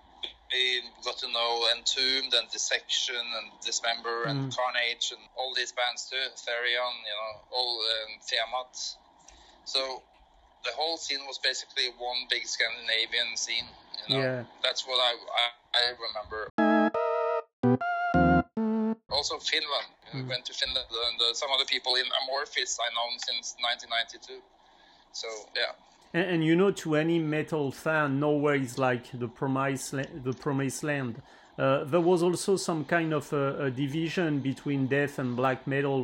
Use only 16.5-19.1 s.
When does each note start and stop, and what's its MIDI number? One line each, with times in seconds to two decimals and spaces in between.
16.58 16.88 57
16.58 16.88 63
16.58 16.88 76
16.58 16.88 80
16.94 17.39 70
16.94 17.39 75
16.94 17.39 76
17.63 17.75 47
17.63 17.75 59
17.63 17.75 67
17.81 18.12 77
18.14 18.40 39
18.14 18.40 53
18.14 18.40 60
18.14 18.40 77
18.57 18.93 57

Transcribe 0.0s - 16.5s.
we got to know Entombed and Dissection and Dismember and Carnage and all these bands too, Therion, you know, all um, Tiamat. So the whole scene was basically one big Scandinavian scene. You know, Yeah. that's what I, I I remember.